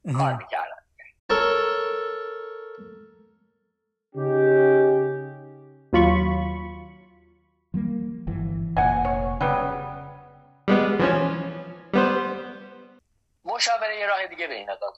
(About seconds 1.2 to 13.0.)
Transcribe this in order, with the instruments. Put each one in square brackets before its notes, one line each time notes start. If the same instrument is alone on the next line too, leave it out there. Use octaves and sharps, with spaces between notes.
[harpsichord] A4 A#4 C#5 A5
[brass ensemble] C#3 C#4 D#4 G4
[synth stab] D#2 F#3 F4 B5 C#6
[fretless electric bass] F3 G3 A#3
G1 E3
[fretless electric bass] F1 A#2 [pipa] F#5 G#5
[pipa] C#5
[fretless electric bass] C#3 [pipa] F#3 G3 B3
[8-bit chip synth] G3 G#3 B3
E3 F3 C#4
G3 B3 C5